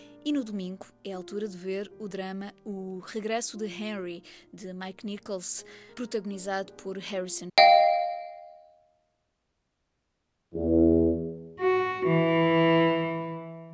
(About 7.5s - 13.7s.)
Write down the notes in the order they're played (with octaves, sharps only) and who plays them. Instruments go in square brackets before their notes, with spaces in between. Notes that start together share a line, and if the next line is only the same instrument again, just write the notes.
[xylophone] D#5 F5 G5
[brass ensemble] E2
[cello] F#4
E3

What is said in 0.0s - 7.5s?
e no domingo é a altura de ver o drama O Regresso de Henry, de Mike Nichols, protagonizado por Harrison